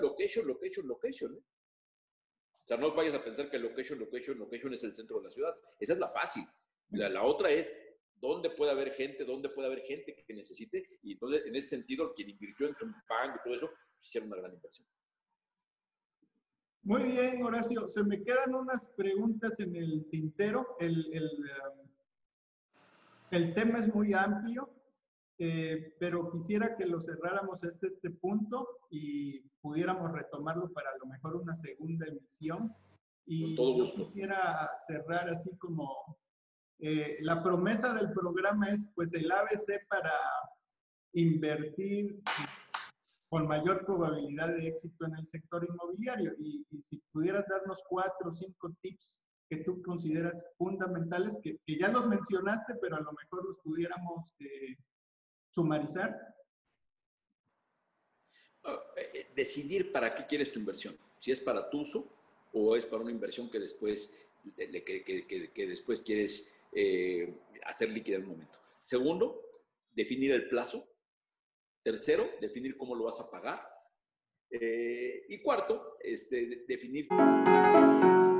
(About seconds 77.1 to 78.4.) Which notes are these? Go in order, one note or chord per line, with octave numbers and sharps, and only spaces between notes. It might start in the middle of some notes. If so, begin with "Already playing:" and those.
Already playing: F#3 G#4
C#4 E4
F#3 G#4
F#4
G#4
C#4 E4
F#3 F#4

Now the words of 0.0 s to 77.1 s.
location, location, location. ¿eh? O sea, no vayas a pensar que location, location, location es el centro de la ciudad. Esa es la fácil. La, la otra es dónde puede haber gente, dónde puede haber gente que necesite. Y entonces, en ese sentido, quien invirtió en Zumpang y todo eso, pues, hicieron una gran inversión. Muy bien, Horacio. Se me quedan unas preguntas en el tintero. El, el, um, el tema es muy amplio, eh, pero quisiera que lo cerráramos este, este punto y pudiéramos retomarlo para a lo mejor una segunda emisión. Y todo gusto. quisiera cerrar así como eh, la promesa del programa es pues el ABC para invertir con mayor probabilidad de éxito en el sector inmobiliario. Y, si pudieras darnos cuatro o cinco tips que tú consideras fundamentales, que, que, ya los mencionaste, pero a lo mejor los pudiéramos eh, sumarizar. Ah, eh, decidir para qué quieres tu inversión, si es para tu uso o es para una inversión que después, que, que, después quieres eh, hacer líquida en un momento. Segundo, definir el plazo. Tercero, definir cómo lo vas a pagar. Eh, y cuarto, este, definir